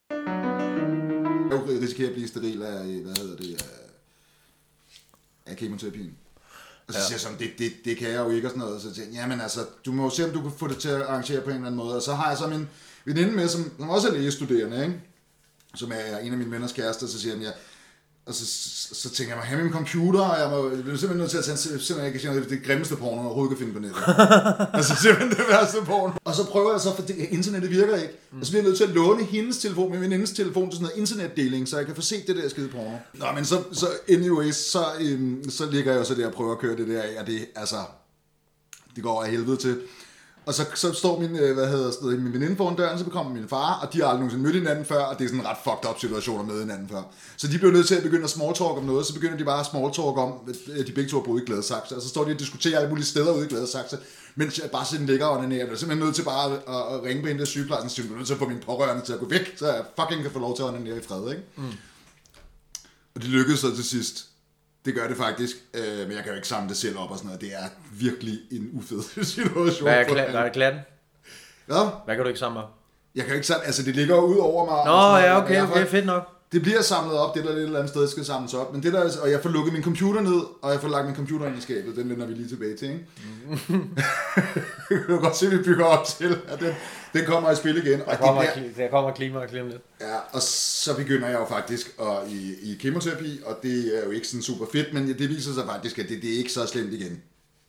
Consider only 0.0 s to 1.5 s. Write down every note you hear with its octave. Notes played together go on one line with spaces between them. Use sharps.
D4
F#3
B3
D4
D#3
D#3
D#3
E4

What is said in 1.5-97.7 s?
jo risikere at blive steril af, øh, hvad hedder det, af, af kemoterapien. Og så ja. Siger jeg sådan, det, det, det kan jeg jo ikke og sådan noget. Og så siger jeg, jamen altså, du må jo se, om du kan få det til at arrangere på en eller anden måde. Og så har jeg så min veninde med, som, som også er lægestuderende, ikke? som er en af mine venners kærester, så siger han, ja, og så, så, så tænker jeg mig, have min computer, og jeg, må, jeg bliver simpelthen nødt til at tage, simpelthen ikke sige, det, det grimmeste porno, jeg overhovedet kan finde på nettet. altså simpelthen det værste porno. Og så prøver jeg så, for det, internettet virker ikke. Mm. Og så bliver jeg nødt til at låne hendes telefon, min venindes telefon til sådan noget internetdeling, så jeg kan få set det der skide porno. Nå, men så, så anyways, så, øhm, så ligger jeg jo så der og prøver at køre det der af, og det, altså, det går af helvede til. Og så, så står min, øh, hvad hedder noget, min veninde foran døren, så kommer min far, og de har aldrig nogensinde mødt hinanden før, og det er sådan en ret fucked up situationer med hinanden før. Så de bliver nødt til at begynde at small talk om noget, så begynder de bare at small talk om, at de begge to har boet i Gladsaxe, og så står de og diskuterer alle mulige steder ude i Gladsaxe, mens jeg bare sådan ligger under ned. Jeg bliver simpelthen nødt til bare at, ringe på en der sygeplejersken, så jeg bliver nødt til at få min pårørende til at gå væk, så jeg fucking kan få lov til at ned i fred, ikke? Mm. Og det lykkedes så til sidst. Det gør det faktisk, øh, men jeg kan jo ikke samle det selv op og sådan noget. Det er virkelig en ufed situation. Hvad er, kla- hvad er klatten? Ja, Hvad kan du ikke samle op? jeg kan jo ikke samle, altså det ligger ud over mig. Nå, ja, okay, okay, får- fedt nok. Det bliver samlet op, det er der et eller andet sted, skal samles op. Men det der, og jeg får lukket min computer ned, og jeg får lagt min computer ind i skabet. Den vender vi lige tilbage til, ikke? du kan godt se, at vi bygger op til, at den, den kommer i spil igen. Og Der det kommer, bliver, kli- der kommer klima og klima lidt. Ja, og så begynder jeg jo faktisk at, i, i kemoterapi, og det er jo ikke sådan super fedt, men det viser sig faktisk, at det, det er ikke så slemt igen.